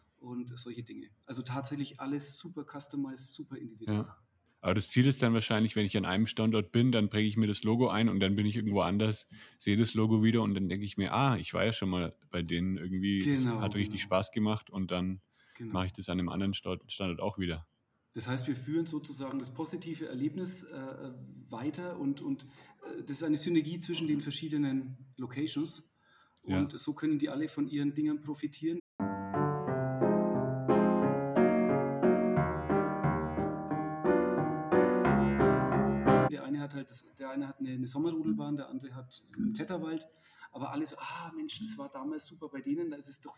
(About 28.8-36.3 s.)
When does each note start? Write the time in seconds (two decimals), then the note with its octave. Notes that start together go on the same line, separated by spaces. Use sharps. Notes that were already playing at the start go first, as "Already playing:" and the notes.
29.00 G2
29.34 D3 F#3
29.67 C3
30.01 F3 G#3 C4 D#4
30.35 C3
30.68 F3 G#3 C4 D#4
31.02 C#3
31.36 F#3 A#3 D#4
31.69 C#3
32.03 F#3 A#3 D#4
32.37 D#2
32.69 D#3 G3
33.04 D#2
33.37 D#3 G3
33.71 D#3
34.04 F#3 B3 D4 F4
34.38 D#3
34.72 F#3 B3 D4 F4
35.05 C#2
35.39 C3 D#3 G3 C4
35.72 C#2
36.06 C3 D#3 G3 C4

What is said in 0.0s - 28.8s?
und solche Dinge. Also tatsächlich alles super customized, super individuell. Ja. Aber das Ziel ist dann wahrscheinlich, wenn ich an einem Standort bin, dann präge ich mir das Logo ein und dann bin ich irgendwo anders, sehe das Logo wieder und dann denke ich mir, ah, ich war ja schon mal bei denen irgendwie, genau, hat richtig genau. Spaß gemacht und dann genau. mache ich das an einem anderen Standort auch wieder. Das heißt, wir führen sozusagen das positive Erlebnis äh, weiter und, und äh, das ist eine Synergie zwischen den verschiedenen Locations. Und ja. so können die alle von ihren Dingen profitieren.